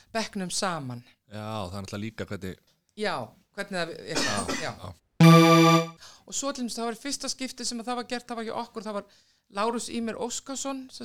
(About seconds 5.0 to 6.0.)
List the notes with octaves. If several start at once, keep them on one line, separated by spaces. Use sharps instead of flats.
E3 D6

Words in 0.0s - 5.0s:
bekknum saman Já, það er náttúrulega líka hvernig Já, hvernig það er, já, já.